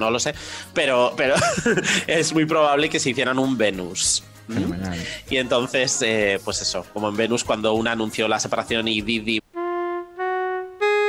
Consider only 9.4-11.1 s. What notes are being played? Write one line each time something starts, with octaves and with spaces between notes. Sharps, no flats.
F4
F#4
G#4